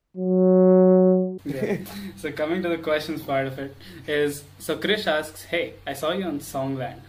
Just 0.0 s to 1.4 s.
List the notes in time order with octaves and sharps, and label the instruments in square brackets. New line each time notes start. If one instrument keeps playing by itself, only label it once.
[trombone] F#3